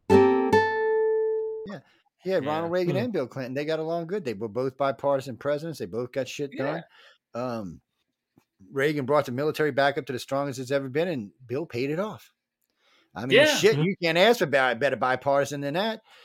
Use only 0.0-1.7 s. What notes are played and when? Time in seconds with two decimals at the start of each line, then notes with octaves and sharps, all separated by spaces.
0.10 A#3 C4 C#4 G4 A4
0.53 A4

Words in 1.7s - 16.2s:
Yeah. You had Yeah. Ronald Reagan Yeah. and Bill Clinton. They got along good. They were both bipartisan presidents. They both got shit done. Um, Reagan brought the military back up to the strongest it's ever been, and Bill paid it off. I mean, Yeah. shit, you can't ask for better bipartisan than that.